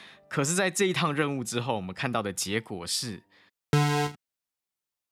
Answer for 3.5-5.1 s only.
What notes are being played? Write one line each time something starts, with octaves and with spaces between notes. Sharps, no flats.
D3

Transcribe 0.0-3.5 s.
可是，在这一趟任务之后，我们看到的结果是。